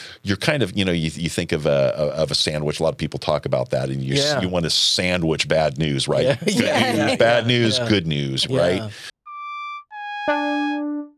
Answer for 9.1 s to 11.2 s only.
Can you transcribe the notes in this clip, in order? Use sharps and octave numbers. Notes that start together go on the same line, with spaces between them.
D6
G#5
D4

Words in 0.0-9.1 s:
you're kind of, you know, you, you think of a, of a sandwich. A lot of people talk about that, and you Yeah. you want to sandwich bad news, right? Yeah. Yeah. news, Yeah. bad news, good news, right?